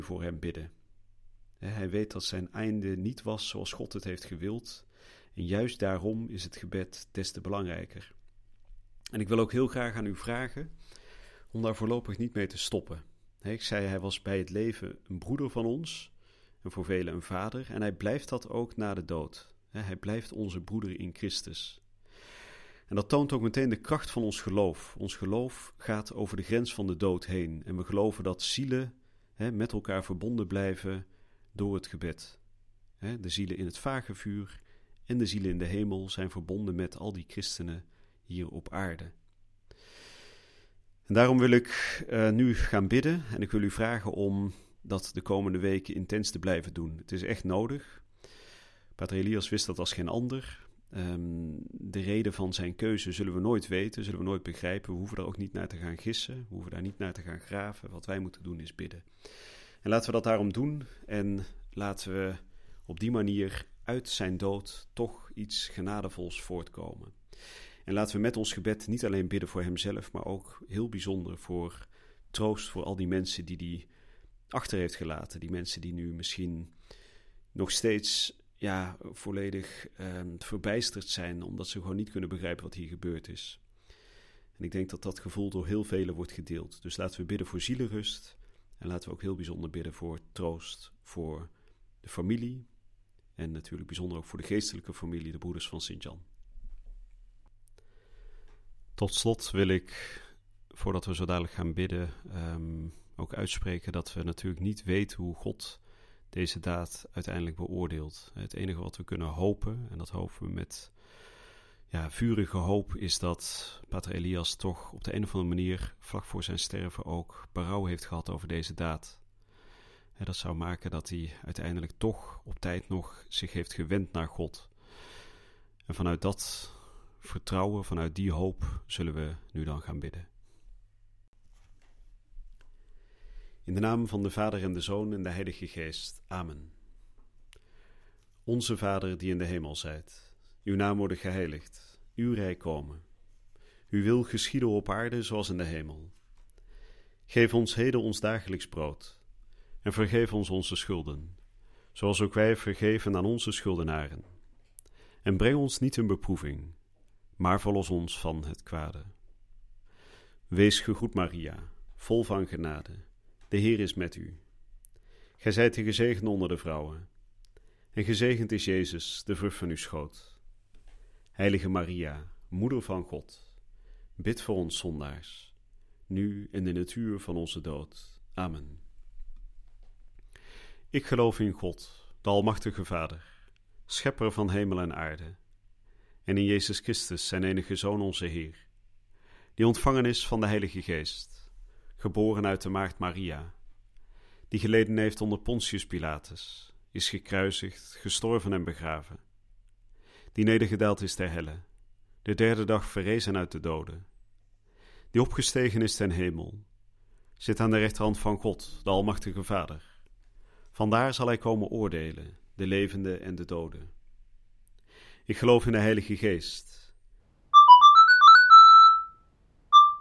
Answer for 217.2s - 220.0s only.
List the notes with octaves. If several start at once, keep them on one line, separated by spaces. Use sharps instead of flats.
D6
B5
D6
E6
F#6
D6
E6
F#6
E6
D6